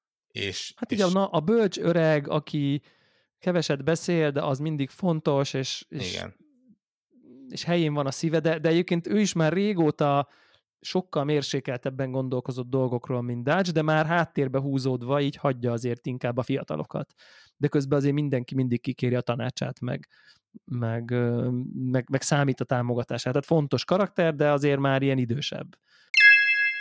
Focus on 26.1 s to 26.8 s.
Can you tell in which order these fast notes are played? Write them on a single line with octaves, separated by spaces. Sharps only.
C7 E7 G#6